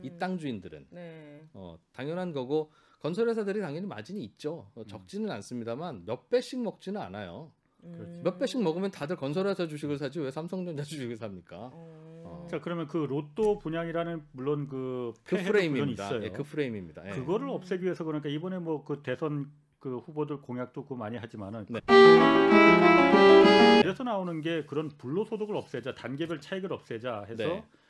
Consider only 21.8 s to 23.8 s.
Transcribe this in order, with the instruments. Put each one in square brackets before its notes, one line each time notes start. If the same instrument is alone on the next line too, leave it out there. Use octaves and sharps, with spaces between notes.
[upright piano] A#3 [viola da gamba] G4
[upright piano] E3
[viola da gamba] C#4 [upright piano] E4
[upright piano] G4
[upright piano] G#3 [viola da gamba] E4
[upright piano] F3
[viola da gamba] E4 [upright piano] F4
[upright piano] C#4
[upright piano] G3 [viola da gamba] G4
[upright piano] E4
[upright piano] G3 [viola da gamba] G#4
[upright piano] A#3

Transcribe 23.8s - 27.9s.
그래서 나오는 게 그런 불로 소득을 없애자 단계별 차익을 없애자 해서 네.